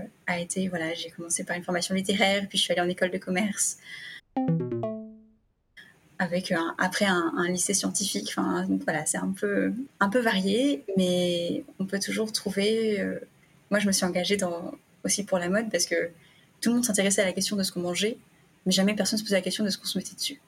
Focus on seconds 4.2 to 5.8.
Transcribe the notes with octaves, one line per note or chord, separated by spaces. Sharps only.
C4
E3
B2
A#2
A3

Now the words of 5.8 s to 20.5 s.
avec après un, lycée scientifique. Enfin, voilà, c'est un peu, un peu varié, mais on peut toujours trouver. moi, je me suis engagée dans, aussi pour la mode parce que tout le monde s'intéressait à la question de ce qu'on mangeait, mais jamais personne se posait la question de ce qu'on se mettait dessus.